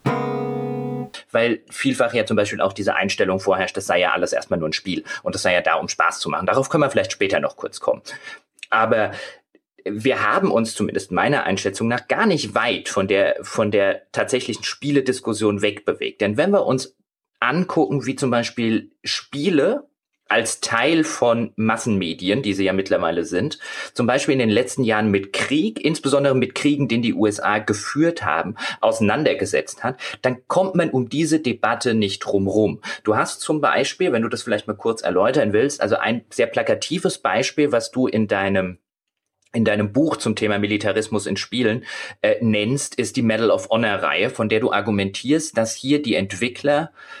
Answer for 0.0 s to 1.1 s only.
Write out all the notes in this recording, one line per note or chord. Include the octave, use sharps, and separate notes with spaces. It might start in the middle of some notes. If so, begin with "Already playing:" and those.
C#3 G#3 A#3 B3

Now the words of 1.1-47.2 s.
weil vielfach ja zum Beispiel auch diese Einstellung vorherrscht, das sei ja alles erstmal nur ein Spiel und das sei ja da, um Spaß zu machen. Darauf können wir vielleicht später noch kurz kommen. Aber wir haben uns zumindest meiner Einschätzung nach gar nicht weit von der, von der tatsächlichen Spielediskussion wegbewegt. Denn wenn wir uns angucken, wie zum Beispiel Spiele als Teil von Massenmedien, die sie ja mittlerweile sind, zum Beispiel in den letzten Jahren mit Krieg, insbesondere mit Kriegen, den die USA geführt haben, auseinandergesetzt hat, dann kommt man um diese Debatte nicht drumrum. Du hast zum Beispiel, wenn du das vielleicht mal kurz erläutern willst, also ein sehr plakatives Beispiel, was du in deinem in deinem Buch zum Thema Militarismus in Spielen äh, nennst, ist die Medal of Honor Reihe, von der du argumentierst, dass hier die Entwickler